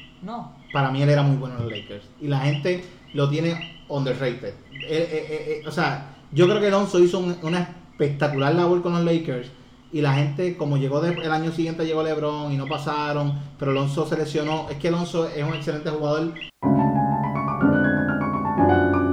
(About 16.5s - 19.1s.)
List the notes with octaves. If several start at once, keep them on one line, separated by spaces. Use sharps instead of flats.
D2 C#3 G#3 D4 B5
A5
G#5
A5
B5
C#6
D6
F2 D3 G#3 B3 D4 F6
F#6
G#6
G#6
F6
C#6
C#6
A5
F#2 F3 B3 D4 G#5
F#5
D6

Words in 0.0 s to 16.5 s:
No. para mí él era muy bueno en los Lakers. Y la gente lo tiene underrated. Él, eh, eh, eh, o sea, yo creo que Alonso hizo un- una espectacular labor con los Lakers. Y la gente, como llegó de- el año siguiente, llegó LeBron y no pasaron. Pero Alonso se lesionó. Es que Alonso es un excelente jugador